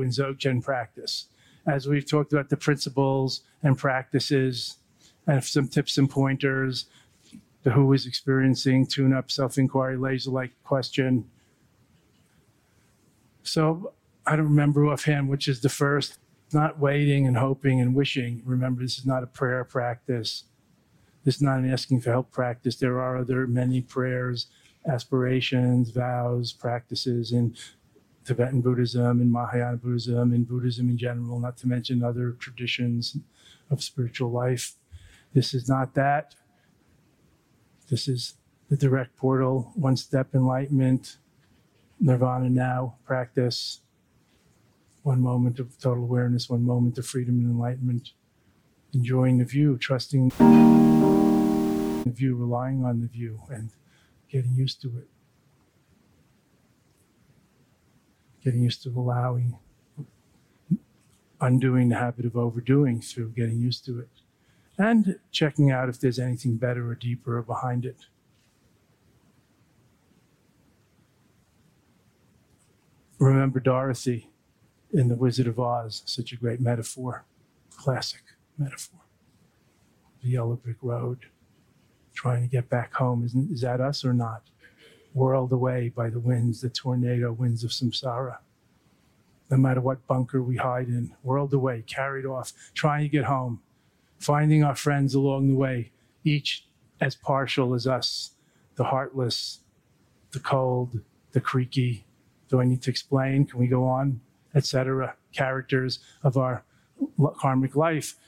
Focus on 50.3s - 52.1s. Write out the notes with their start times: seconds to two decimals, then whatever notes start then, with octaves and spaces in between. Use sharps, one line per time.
50.40 D#3 G3 A#3
51.00 D#3 G3 A#3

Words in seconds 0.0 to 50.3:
in Dzogchen practice as we've talked about the principles and practices and some tips and pointers, the who is experiencing, tune up, self inquiry, laser like question. So I don't remember offhand which is the first. Not waiting and hoping and wishing. Remember, this is not a prayer practice. This is not an asking for help practice. There are other many prayers, aspirations, vows, practices in Tibetan Buddhism and Mahayana Buddhism and Buddhism in general, not to mention other traditions of spiritual life. This is not that. This is the direct portal, one step enlightenment, nirvana now practice, one moment of total awareness, one moment of freedom and enlightenment, enjoying the view, trusting